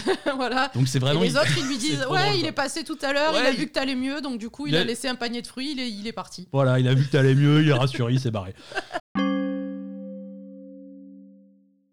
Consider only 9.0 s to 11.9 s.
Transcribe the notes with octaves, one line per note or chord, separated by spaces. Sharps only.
G3 C#4 C5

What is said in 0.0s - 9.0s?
voilà. Donc c'est vraiment. et les autres, ils lui disent Ouais, il est passé tout à l'heure, il a il- vu que t'allais mieux, donc du coup, il, Il a... a- laissé un panier de fruits, il est, il est parti. Voilà, il a vu que t'allais mieux, il est rassuré, il s'est barré.